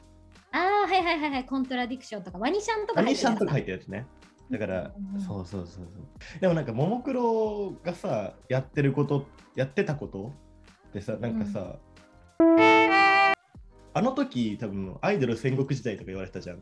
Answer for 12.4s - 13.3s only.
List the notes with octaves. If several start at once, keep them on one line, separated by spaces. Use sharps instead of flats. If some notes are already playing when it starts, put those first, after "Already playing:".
Already playing: E4
A4
G4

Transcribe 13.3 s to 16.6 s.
あの時多分アイドル戦国時代とか言われてたじゃん。